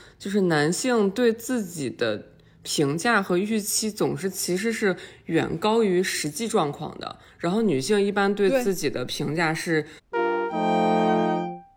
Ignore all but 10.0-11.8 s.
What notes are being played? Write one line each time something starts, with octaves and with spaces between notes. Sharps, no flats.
G2 F4 G4 A#4
F3 A3 D#4 G5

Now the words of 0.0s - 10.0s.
就是男性对自己的。评价和预期总是其实是远高于实际状况的，然后女性一般对自己的评价是